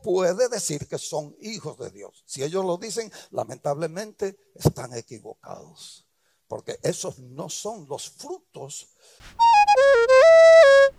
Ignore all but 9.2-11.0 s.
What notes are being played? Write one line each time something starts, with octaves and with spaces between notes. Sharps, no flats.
A#5
G#5
G#5
C5
C#5
A#4
C5
E5
C#5